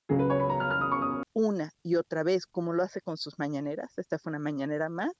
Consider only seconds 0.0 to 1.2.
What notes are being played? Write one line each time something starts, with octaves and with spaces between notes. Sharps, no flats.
C#2 C#3 F#3 C#4 G#4
B4
C#5
B5
A#5
F6
F6
D#6
C#6
D#6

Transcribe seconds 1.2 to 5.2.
una y otra vez, como lo hace con sus mañaneras, esta fue una mañanera más,